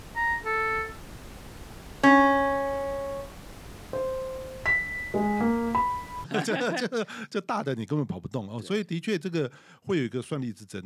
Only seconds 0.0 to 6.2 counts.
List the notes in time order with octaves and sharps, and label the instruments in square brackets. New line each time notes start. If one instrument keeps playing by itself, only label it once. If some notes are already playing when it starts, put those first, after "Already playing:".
[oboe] A#5
A4
[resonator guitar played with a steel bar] C#4
[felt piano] C5
B6
G#3
A#3
B5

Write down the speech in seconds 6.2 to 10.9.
这这这大的你根本跑不动哦。所以的确，这个会有一个算力之争。